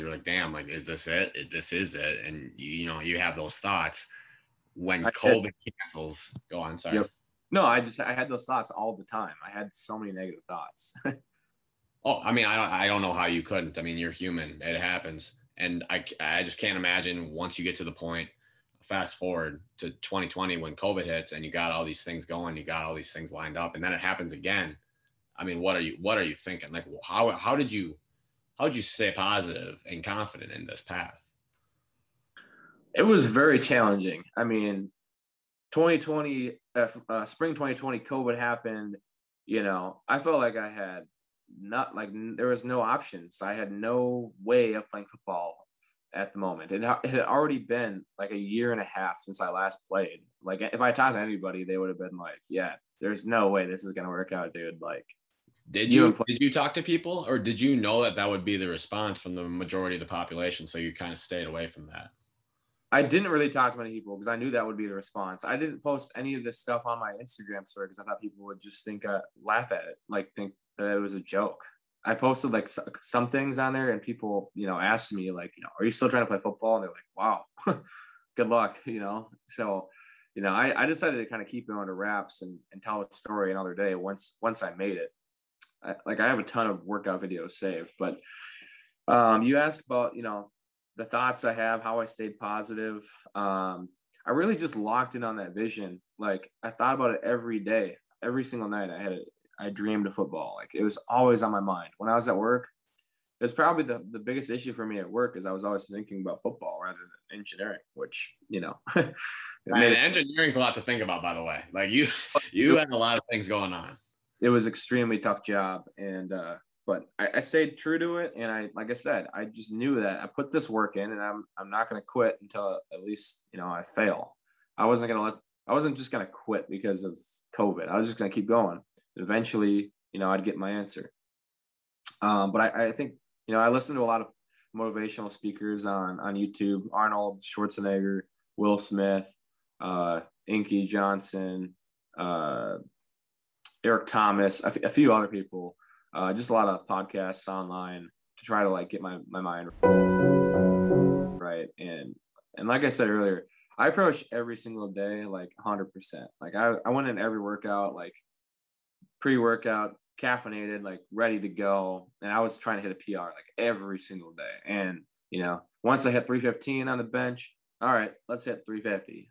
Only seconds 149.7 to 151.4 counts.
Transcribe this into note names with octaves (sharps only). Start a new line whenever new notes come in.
F#2 B4
C#3 F#3
F#2
C#3 F#3